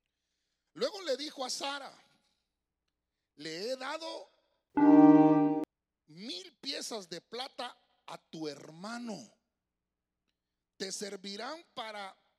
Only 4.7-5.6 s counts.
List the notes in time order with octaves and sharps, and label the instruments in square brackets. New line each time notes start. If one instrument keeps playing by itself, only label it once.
[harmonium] D#3 G4 [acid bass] D4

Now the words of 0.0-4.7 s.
Luego le dijo a Sara, le he dado